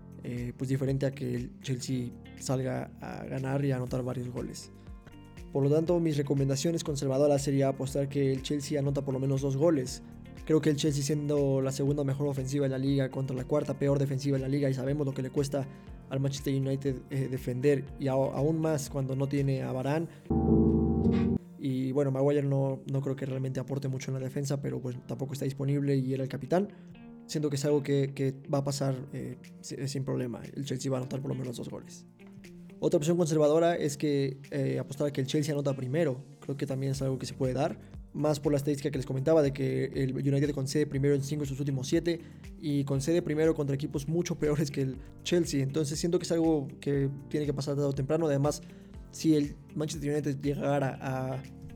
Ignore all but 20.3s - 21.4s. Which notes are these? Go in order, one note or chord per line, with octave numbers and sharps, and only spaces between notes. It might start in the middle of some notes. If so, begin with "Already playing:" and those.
Already playing: D#2 C#3 E3 A3
D#2 C#3 E3 A3
G2 D3 F#3 A#3